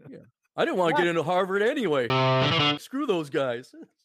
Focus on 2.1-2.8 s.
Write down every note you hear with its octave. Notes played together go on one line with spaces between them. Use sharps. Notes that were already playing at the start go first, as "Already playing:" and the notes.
Already playing: C3
D3
E3
D3